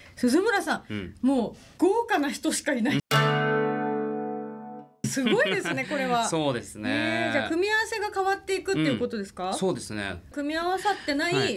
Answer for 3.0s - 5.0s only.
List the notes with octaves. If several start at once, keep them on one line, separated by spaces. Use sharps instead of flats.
D3 A3 B3